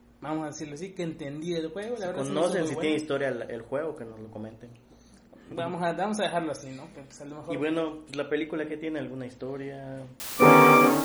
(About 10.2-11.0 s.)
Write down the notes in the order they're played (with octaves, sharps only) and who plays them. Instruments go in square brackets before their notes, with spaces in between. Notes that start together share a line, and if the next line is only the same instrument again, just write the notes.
[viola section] D3 D#3 C#4 [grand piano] B3 G4 A#5 [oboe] D6